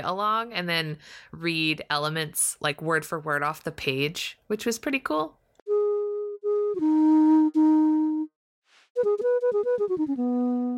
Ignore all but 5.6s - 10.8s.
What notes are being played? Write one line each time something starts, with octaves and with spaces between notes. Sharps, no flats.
G#4
G#4
F#4
D#4
D#4
B4
G#4
G#4
B4
B4
G#4
B4
G#4
F#4
D#4
C#4
B3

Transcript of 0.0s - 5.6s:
along and then read elements like word for word off the page, which was pretty cool.